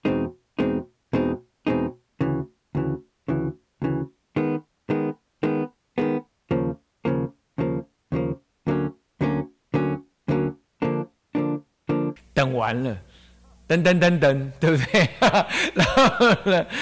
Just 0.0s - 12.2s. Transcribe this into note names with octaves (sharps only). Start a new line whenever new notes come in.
E2 B2 G#3 C4 D#4
E2 B2 G#3 C4 D#4
E2 B2 G#3 C4 D#4
E2 B2 G#3 C4 D#4
D2 C#3 E3
D2 C#3 E3
D2 C#3 E3
D2 C#3 E3
D#3 G#3 B3
D#3 G#3 B3
D#3 G#3 B3
D#3 G#3 B3
D#2 C#3 F3 A#3
D#2 C#3 F3 A#3
D#2 C#3 F3 A#3
D#2 C#3 F3 A#3
D2 D3 F#3 A#3 C#4
D2 D3 F#3 A#3 C#4
D2 D3 F#3 A#3 C#4
D2 D3 F#3 A#3 C#4
D3 F3 A#3 D4
D3 F3 A#3 D4
D3 F3 A#3 D4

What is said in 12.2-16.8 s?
等完了，等等等等， 对不对？然后呢，